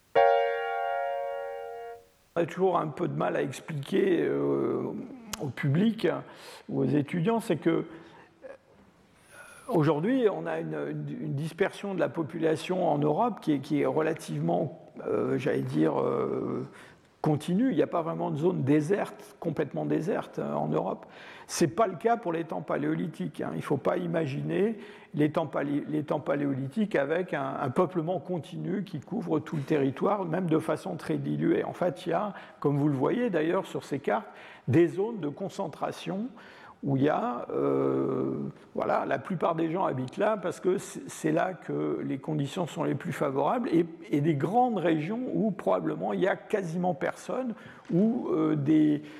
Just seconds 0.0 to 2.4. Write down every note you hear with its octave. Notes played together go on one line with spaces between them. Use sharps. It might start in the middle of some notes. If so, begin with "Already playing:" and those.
A#4 C#5 F5 G5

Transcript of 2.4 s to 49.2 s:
a toujours un peu de mal à expliquer au public ou aux étudiants, c'est que Aujourd'hui, on a une, dispersion de la population en Europe qui est, relativement, euh, j'allais dire, euh, continue. Il n'y a pas vraiment de zone déserte, complètement déserte euh, en Europe. Ce n'est pas le cas pour les temps paléolithiques. Hein. Il ne faut pas imaginer les temps, paléolithiques avec un, un, peuplement continu qui couvre tout le territoire, même de façon très diluée. En fait, il y a, comme vous le voyez d'ailleurs sur ces cartes, des zones de concentration où il y a, euh, voilà, la plupart des gens habitent là parce que c'est là que les conditions sont les plus favorables et, des grandes régions où probablement il y a quasiment personne ou euh, des,